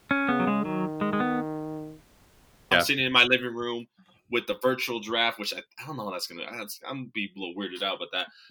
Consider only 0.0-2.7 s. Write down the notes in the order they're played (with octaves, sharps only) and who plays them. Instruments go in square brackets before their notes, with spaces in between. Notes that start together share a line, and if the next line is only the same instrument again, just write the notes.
[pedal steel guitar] C#4
[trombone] C#3 [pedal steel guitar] B3
[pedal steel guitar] F#3
G#3
[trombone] D#3 [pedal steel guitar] F#3
[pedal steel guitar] G#3
G#3
B3